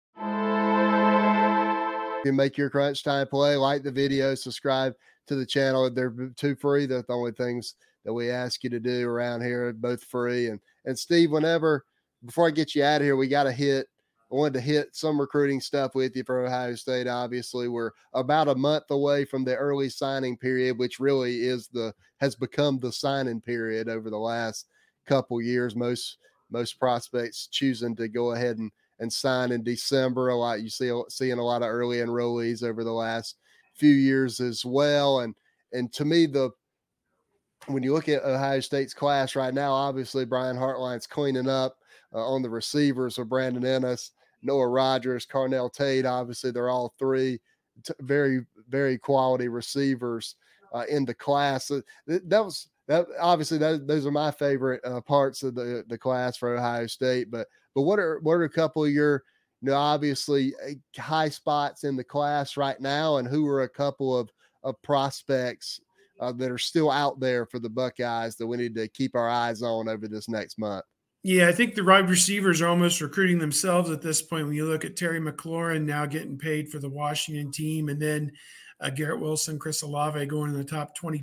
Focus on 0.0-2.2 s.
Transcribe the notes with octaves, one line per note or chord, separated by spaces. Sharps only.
G#3 E4 A4 C5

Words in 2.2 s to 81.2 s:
you make your crunch time play, like the video, subscribe to the channel. They're too free. They're the only things that we ask you to do around here, both free. And and Steve, whenever before I get you out of here, we got to hit. I wanted to hit some recruiting stuff with you for Ohio State. Obviously, we're about a month away from the early signing period, which really is the has become the signing period over the last couple years. Most most prospects choosing to go ahead and and sign in December. A lot you see seeing a lot of early enrollees over the last few years as well. And and to me, the when you look at Ohio State's class right now, obviously Brian Hartline's cleaning up uh, on the receivers with Brandon Inniss, Noah Rogers, Carnell Tate. Obviously, they're all three t- very, very quality receivers uh, in the class. Th- that was that. Obviously, that, those are my favorite uh, parts of the the class for Ohio State. But but what are what are a couple of your you know obviously eh, high spots in the class right now, and who are a couple of of prospects uh, that are still out there for the Buckeyes that we need to keep our eyes on over this next month? Yeah, I think the wide receivers are almost recruiting themselves at this point. When you look at Terry McLaurin now getting paid for the Washington team, and then uh, Garrett Wilson, Chris Olave going in the top 20